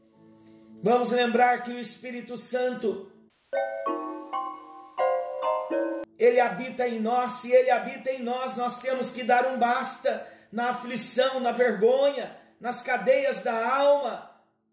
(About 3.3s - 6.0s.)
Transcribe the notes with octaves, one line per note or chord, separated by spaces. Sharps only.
C#5 E5 G5
D#4 F4 A#4 C#6
G5 C6 C#6
C5 D5 F5 F#5 B5 C6
D#5 F#5 A5 A#5 C6 D#6
D#4 E4 A#4 C#5 D5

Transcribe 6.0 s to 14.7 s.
ele habita em nós, se ele habita em nós, nós temos que dar um basta na aflição, na vergonha, nas cadeias da alma.